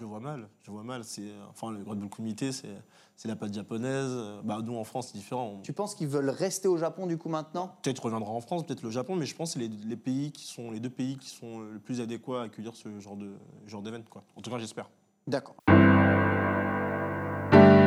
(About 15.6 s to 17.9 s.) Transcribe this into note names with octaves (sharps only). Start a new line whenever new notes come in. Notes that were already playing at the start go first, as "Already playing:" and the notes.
G1 G2 E3 C4
G2 D3 A3 D4 G4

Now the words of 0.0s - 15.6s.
Je vois mal, je vois mal. C'est, enfin, le Red Bull Comité, c'est, la patte japonaise. Bah, nous, en France, c'est différent. Tu penses qu'ils veulent rester au Japon du coup maintenant? Peut-être reviendra en France, peut-être le Japon, mais je pense que c'est les, les pays qui sont, les deux pays qui sont le plus adéquats à accueillir ce genre de genre d'événement, quoi. En tout cas, j'espère. D'accord.